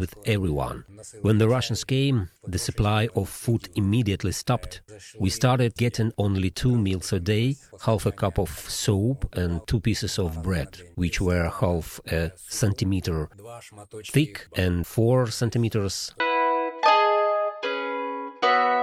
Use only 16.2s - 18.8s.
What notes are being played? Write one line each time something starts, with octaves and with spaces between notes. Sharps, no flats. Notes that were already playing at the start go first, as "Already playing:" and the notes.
Already playing: E4 B4 F#5
G#4 D#5 A5
C#4 G#4 B4
B3 F#4 C#5 E5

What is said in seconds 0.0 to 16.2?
with everyone. When the Russians came, the supply of food immediately stopped. We started getting only two meals a day, half a cup of soup and two pieces of bread, which were half a centimeter thick and four centimeters